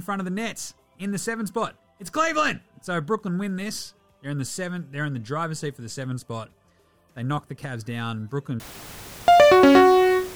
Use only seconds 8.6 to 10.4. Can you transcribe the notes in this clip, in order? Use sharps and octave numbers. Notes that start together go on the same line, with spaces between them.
F5
D5
F#4
C#4
F#4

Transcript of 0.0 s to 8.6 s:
front of the Nets in the seven spot? It's Cleveland. So Brooklyn win this. They're in the seven. They're in the driver's seat for the seven spot. They knock the Cavs down. Brooklyn